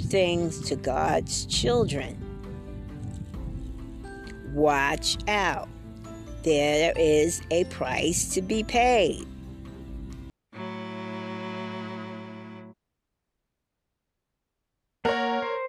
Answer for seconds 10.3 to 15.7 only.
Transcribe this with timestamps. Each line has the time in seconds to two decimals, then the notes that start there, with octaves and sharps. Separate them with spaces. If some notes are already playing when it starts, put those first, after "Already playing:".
10.52 A2 F#3 E4
15.05 A#3 A#4 C#5 F#5 A#5
15.42 C5